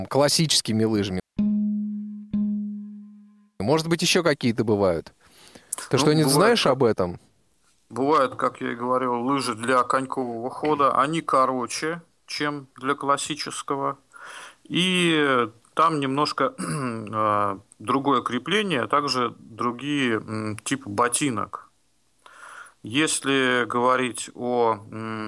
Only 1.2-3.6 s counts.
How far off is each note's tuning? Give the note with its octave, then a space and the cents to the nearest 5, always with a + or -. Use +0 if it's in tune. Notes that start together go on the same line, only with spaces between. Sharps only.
G#3 +10
G#3 -5